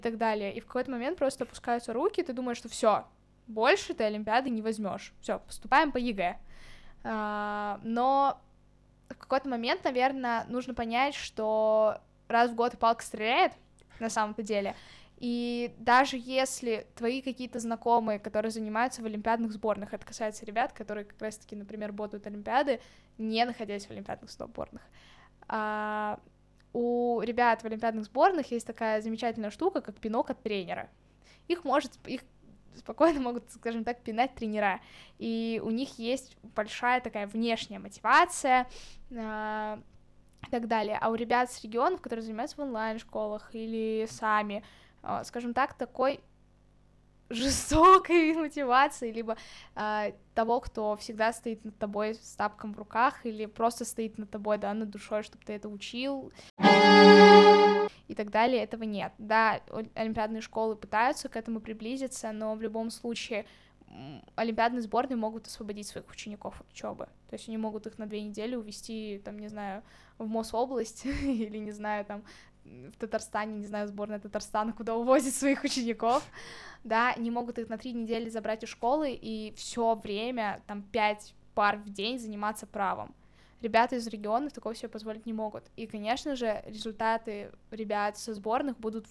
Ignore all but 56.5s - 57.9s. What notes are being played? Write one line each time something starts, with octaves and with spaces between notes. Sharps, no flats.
G3 D4 G#4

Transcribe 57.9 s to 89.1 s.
и так далее, этого нет. Да, олимпиадные школы пытаются к этому приблизиться, но в любом случае олимпиадные сборные могут освободить своих учеников от учебы. То есть они могут их на две недели увезти, там, не знаю, в Мособласть или, не знаю, там, в Татарстане, не знаю, сборная Татарстана, куда увозят своих учеников, да, они могут их на три недели забрать из школы и все время, там, пять пар в день заниматься правом. Ребята из регионов такого себе позволить не могут. И, конечно же, результаты ребят со сборных будут